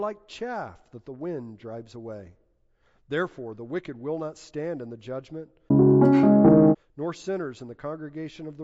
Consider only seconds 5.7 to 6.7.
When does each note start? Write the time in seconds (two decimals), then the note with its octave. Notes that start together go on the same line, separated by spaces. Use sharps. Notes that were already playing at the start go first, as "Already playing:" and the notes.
Already playing: C#3 G#3 C#4
5.79 F#4
6.01 C#4
6.23 G#3
6.44 D#3